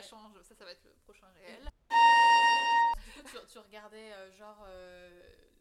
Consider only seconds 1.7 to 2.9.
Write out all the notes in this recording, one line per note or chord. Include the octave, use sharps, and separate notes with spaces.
A#5